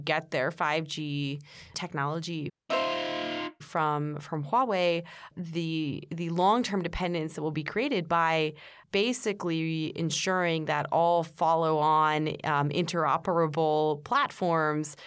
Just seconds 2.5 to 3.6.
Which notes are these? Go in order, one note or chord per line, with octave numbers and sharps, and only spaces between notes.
D#4 F4 C5 E5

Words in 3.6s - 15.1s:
from from Huawei, the the long term dependence that will be created by basically ensuring that all follow on um, interoperable platforms